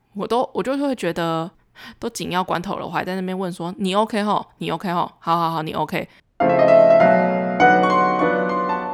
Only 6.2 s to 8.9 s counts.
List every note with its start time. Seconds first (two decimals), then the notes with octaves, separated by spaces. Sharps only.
6.40 C#3 F3 A3 C4 E4 F5
6.49 E5
6.59 D#5
6.68 E5
6.90 E5
7.00 B2 F#3 A3 F5
7.60 D3 F#3 B3 D#4 F#5
7.83 C#6
7.90 C6
8.19 F#3 B3 D4 F4 C#6
8.49 C6
8.69 A5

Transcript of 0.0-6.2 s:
我都我就会觉得，都紧要关头了，我还在那边问说你 OK 吼，你 OK 吼，好好好，你 OK。